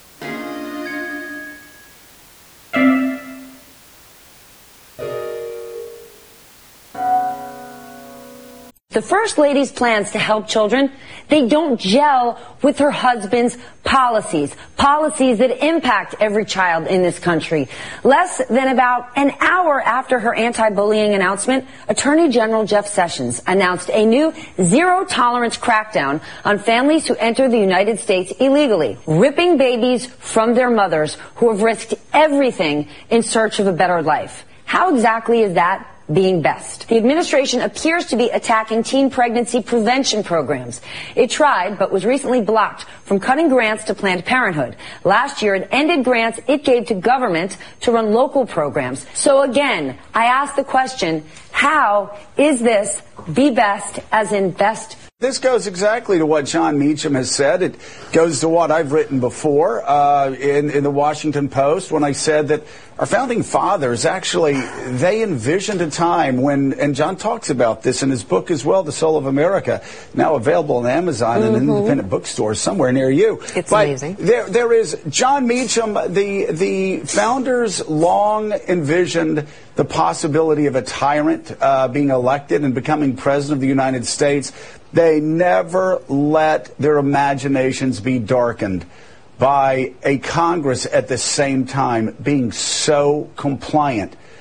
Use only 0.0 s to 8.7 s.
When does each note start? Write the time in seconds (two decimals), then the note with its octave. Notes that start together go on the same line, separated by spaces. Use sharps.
0.21 A#3 C#4 D4 F4 G#4 D#5
0.86 G#6 C#7
2.73 C4 D5 E5 F5
4.99 F#4 G#4 A#4 B4 D5 D#5
6.94 C#3 B3 B4 F#5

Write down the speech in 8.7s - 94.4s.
The First Lady's plans to help children, they don't gel with her husband's policies. Policies that impact every child in this country. Less than about an hour after her anti-bullying announcement, Attorney General Jeff Sessions announced a new zero tolerance crackdown on families who enter the United States illegally, ripping babies from their mothers who have risked everything in search of a better life. How exactly is that being best. The administration appears to be attacking teen pregnancy prevention programs. It tried, but was recently blocked from cutting grants to Planned Parenthood. Last year, it ended grants it gave to government to run local programs. So again, I ask the question, how is this be best as in best this goes exactly to what Jon Meacham has said. It goes to what I've written before uh, in, in the Washington Post when I said that our founding fathers actually they envisioned a time when, and Jon talks about this in his book as well, The Soul of America, now available on Amazon mm-hmm. and independent bookstores somewhere near you. It's but amazing. There, there is Jon Meacham. The the founders long envisioned the possibility of a tyrant uh, being elected and becoming president of the United States. They never let their imaginations be darkened by a Congress at the same time being so compliant.